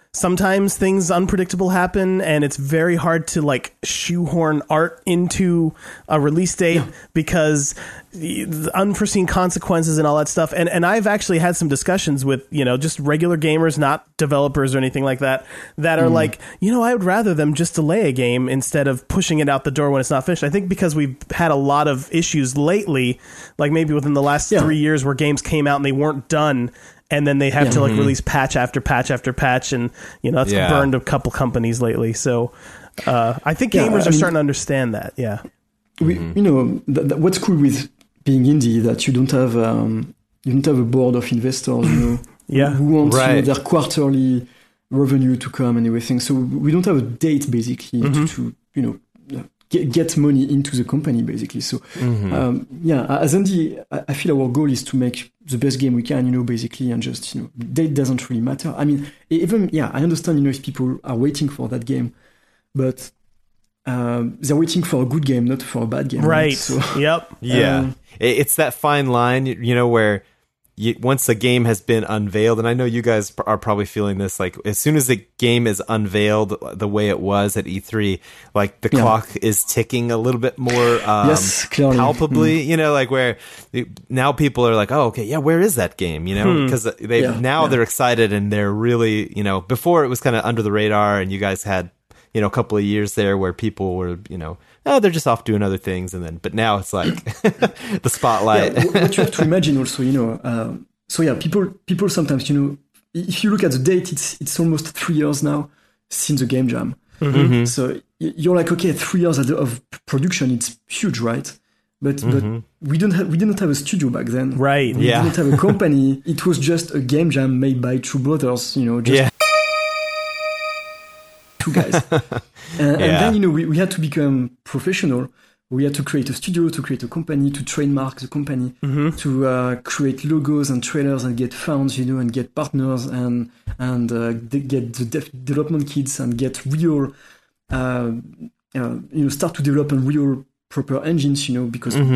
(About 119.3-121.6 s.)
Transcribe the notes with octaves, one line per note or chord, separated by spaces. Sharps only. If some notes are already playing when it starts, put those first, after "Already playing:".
D#5 D#6 D7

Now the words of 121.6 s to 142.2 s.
two guys. and, and then, you know, we, we had to become professional. We had to create a studio, to create a company, to trademark the company, to uh, create logos and trailers and get funds, you know, and get partners and and uh, de- get the def- development kits and get real, uh, uh, you know, start to develop on real proper engines, you know, because